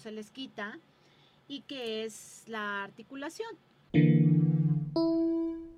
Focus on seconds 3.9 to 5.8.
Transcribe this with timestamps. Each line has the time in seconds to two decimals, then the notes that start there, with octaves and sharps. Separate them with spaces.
3.94 D3 E3 A#3
4.96 E4